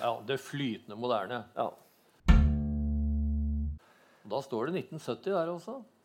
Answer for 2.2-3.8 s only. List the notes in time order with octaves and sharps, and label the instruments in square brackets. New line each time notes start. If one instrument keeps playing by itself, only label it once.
[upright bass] D2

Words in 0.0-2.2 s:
Ja, Det flytende moderne. Ja.